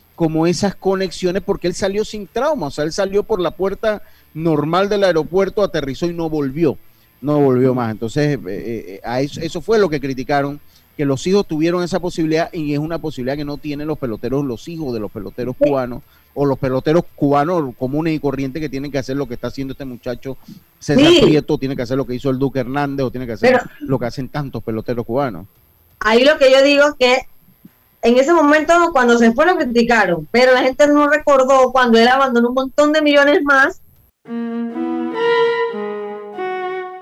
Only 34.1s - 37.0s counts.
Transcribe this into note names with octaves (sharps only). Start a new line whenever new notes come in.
A#3
B3 E4
A#4 B5
G#3
F#4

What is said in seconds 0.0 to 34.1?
como esas conexiones porque él salió sin trauma, o sea, él salió por la puerta normal del aeropuerto, aterrizó y no volvió, no volvió más. Entonces, eh, eh, a eso, eso, fue lo que criticaron, que los hijos tuvieron esa posibilidad y es una posibilidad que no tienen los peloteros, los hijos de los peloteros cubanos o los peloteros cubanos comunes y corrientes que tienen que hacer lo que está haciendo este muchacho César Prieto, tiene que hacer lo que hizo el Duque Hernández o tiene que hacer lo que hacen tantos peloteros cubanos. Ahí lo que yo digo es que en ese momento cuando se fue lo criticaron, pero la gente no recordó cuando él abandonó un montón de millones más